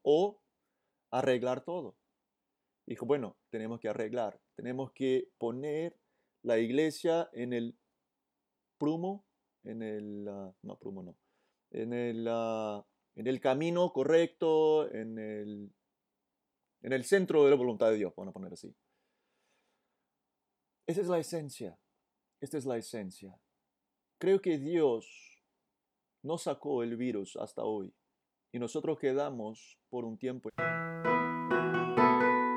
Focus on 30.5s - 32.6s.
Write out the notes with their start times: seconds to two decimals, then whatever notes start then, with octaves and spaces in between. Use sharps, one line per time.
30.58 E3 E5
31.04 B3 E4 B4
31.51 E3 F#4
31.74 F#4
31.97 B3 E4 A4
32.20 B4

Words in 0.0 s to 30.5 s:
O arreglar todo. Dijo, bueno, tenemos que arreglar. Tenemos que poner la iglesia en el prumo, en el, ah, no, prumo no, en el, ah, en el camino correcto, en el, en el centro de la voluntad de Dios, vamos a poner así. Esa es la esencia. Esta es la esencia. Creo que Dios no sacó el virus hasta hoy y nosotros quedamos por un tiempo